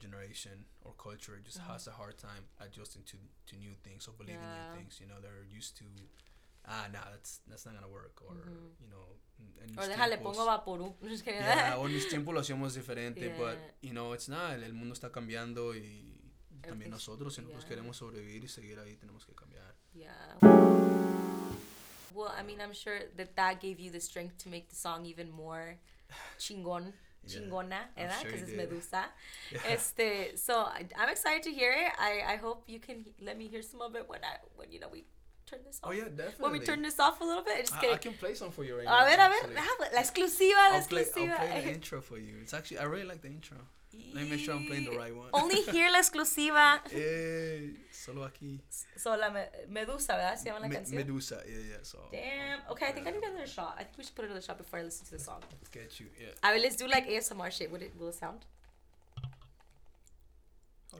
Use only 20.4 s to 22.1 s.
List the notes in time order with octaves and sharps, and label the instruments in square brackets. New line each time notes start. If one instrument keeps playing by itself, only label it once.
[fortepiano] E3 F#3 G#3 A3 C#4 G4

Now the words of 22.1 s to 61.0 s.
Well, I mean, I'm sure that that gave you the strength to make the song even more chingon. Yeah, Chingona, ¿verdad? sure Because it it's did. Medusa. Yeah. Este, so I, I'm excited to hear it. I, I hope you can let me hear some of it when I when you know we turn this off. Oh yeah, When definitely. we turn this off a little bit. Just I, I can play some for you right A now. ver, a ver, déjame- la exclusiva, la I'll play, exclusiva. I'll play the intro for you. It's actually I really like the intro. Let me make sure I'm playing the right one. Only hear la exclusiva. Eh, solo aquí. So la me- Medusa, ¿verdad? Se llama la Me- canción. Medusa, yeah, yeah. So Damn. Okay, I think I need another shot. I think we should put another shot before I listen to the song. let's get you. Yeah. A ver, let's do like ASMR shit. Would it will it sound? Oh